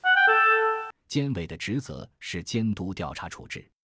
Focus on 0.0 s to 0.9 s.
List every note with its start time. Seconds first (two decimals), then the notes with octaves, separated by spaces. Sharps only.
0.04 F#5
0.16 G5
0.28 A4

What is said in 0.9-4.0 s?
监委的职责是监督调查处置。